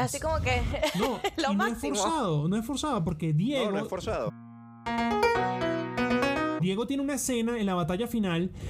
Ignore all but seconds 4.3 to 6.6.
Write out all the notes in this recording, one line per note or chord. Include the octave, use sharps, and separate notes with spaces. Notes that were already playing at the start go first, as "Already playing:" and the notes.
Already playing: A#2
A#3
A#3
G#4
A#4
B2 F#3 F#4
E4
B3
B3
C#4
D#4